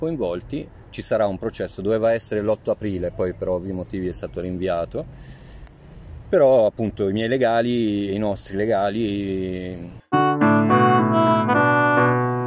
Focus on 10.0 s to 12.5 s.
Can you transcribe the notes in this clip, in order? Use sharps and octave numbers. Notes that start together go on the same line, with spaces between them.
D3 F#4
A2 D4
B2 F#4
A2
E4
A2
B3
B2 D4
B2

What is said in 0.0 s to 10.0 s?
coinvolti, ci sarà un processo, doveva essere l'8 aprile, poi per ovvi motivi è stato rinviato. Però appunto i miei legali e i nostri legali